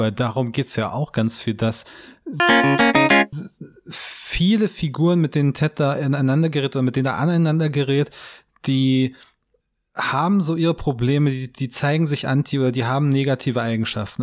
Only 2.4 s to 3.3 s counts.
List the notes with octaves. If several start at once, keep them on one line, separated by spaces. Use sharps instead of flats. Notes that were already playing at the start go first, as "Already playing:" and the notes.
Already playing: F4
A#3 C#4
C#3
A#3 C#4
C#3 D#4
G#3 C#4 F4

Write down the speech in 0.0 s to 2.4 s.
Weil darum geht's ja auch ganz viel, dass